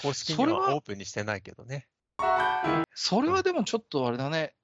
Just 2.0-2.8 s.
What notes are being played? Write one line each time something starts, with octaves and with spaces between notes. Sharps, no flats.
F#4 E5 F#5 A#5 C#6
F#5 A5 B5 D6 G6
D#3 E3 E4 F4